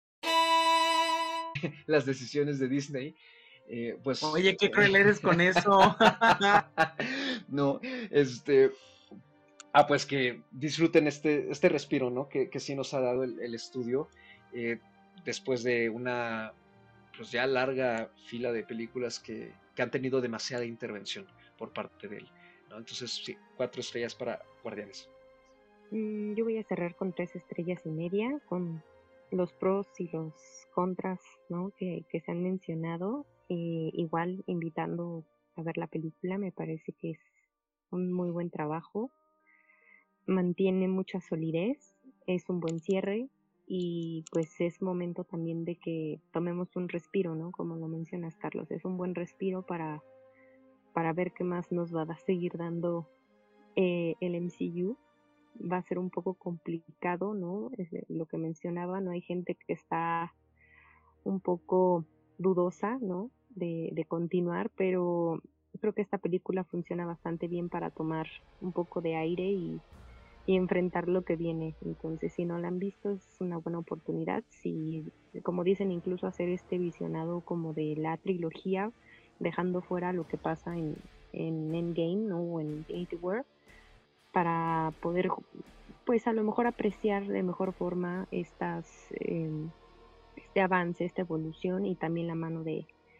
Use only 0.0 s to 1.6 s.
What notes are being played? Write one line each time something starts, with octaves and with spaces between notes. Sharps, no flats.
E4 B5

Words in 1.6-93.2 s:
las decisiones de Disney, eh, pues... Oye, qué cruel eres con eso. no, este... Ah, pues que disfruten este, este respiro, ¿no? Que, que sí nos ha dado el, estudio eh, después de una pues ya larga fila de películas que, que, han tenido demasiada intervención por parte de él. ¿no? Entonces, sí, cuatro estrellas para Guardianes. Mm, yo voy a cerrar con tres estrellas y media, con los pros y los contras ¿no? que, se han mencionado. Eh, igual invitando a ver la película, me parece que es un muy buen trabajo. Mantiene mucha solidez, es un buen cierre y pues es momento también de que tomemos un respiro, ¿no? Como lo mencionas, Carlos, es un buen respiro para, para ver qué más nos va a seguir dando eh, el MCU va a ser un poco complicado, ¿no? Lo que mencionaba, no hay gente que está un poco dudosa, ¿no? De, de continuar, pero creo que esta película funciona bastante bien para tomar un poco de aire y, y enfrentar lo que viene. Entonces, si no la han visto, es una buena oportunidad. Si, como dicen, incluso hacer este visionado como de la trilogía, dejando fuera lo que pasa en, en Endgame ¿no? o en Infinity War, para poder pues a lo mejor apreciar de mejor forma estas em, este avance, esta evolución y también la mano de,